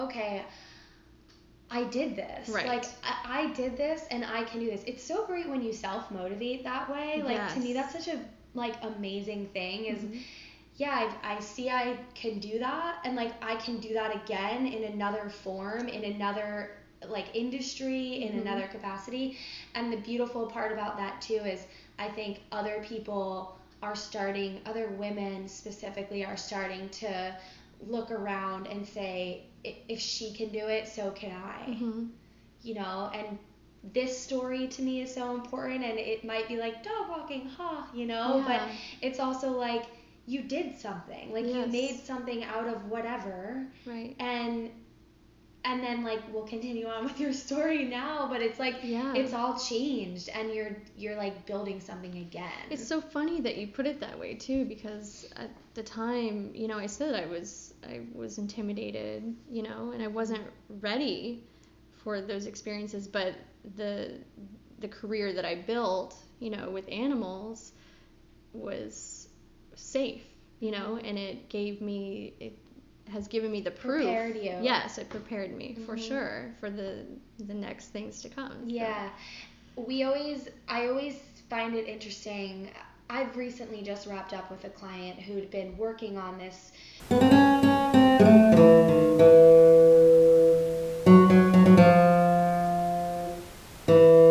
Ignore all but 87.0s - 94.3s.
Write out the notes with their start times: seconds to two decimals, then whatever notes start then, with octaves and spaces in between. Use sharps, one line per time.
87.11 B3
87.21 C4
87.31 C#4
87.63 C#4
87.94 C4
88.19 G#3
88.25 A3
88.52 F3
88.57 E3
88.88 D#3
89.19 E3
91.06 F#3
91.30 F#3
91.54 F#3
91.66 F#3
91.77 F3
93.88 E3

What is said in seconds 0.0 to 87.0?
okay, I did this. Right. Like, I, I did this and I can do this. It's so great when you self motivate that way. Like, yes. to me, that's such a, like, amazing thing is, mm-hmm. yeah, I, I see I can do that. And, like, I can do that again in another form, in another, like, industry, in mm-hmm. another capacity. And the beautiful part about that, too, is I think other people are starting, other women specifically are starting to look around and say, if she can do it, so can I. Mm-hmm. You know, and this story to me is so important, and it might be like dog walking, huh, you know, yeah. but it's also like you did something, like yes. you made something out of whatever, right? And and then like we'll continue on with your story now but it's like yeah. it's all changed and you're you're like building something again it's so funny that you put it that way too because at the time you know i said i was i was intimidated you know and i wasn't ready for those experiences but the the career that i built you know with animals was safe you know mm-hmm. and it gave me it has given me the proof. Prepared you. Yes, it prepared me for Mhm. sure for the the next things to come. So- Yeah. We always, I always find it interesting. I've recently just wrapped up with a client who'd been working on this,